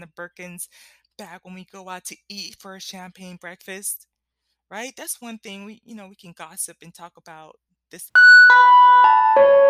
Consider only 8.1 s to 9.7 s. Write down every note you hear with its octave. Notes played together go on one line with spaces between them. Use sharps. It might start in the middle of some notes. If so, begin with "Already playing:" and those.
F#6
B5
A5
C#5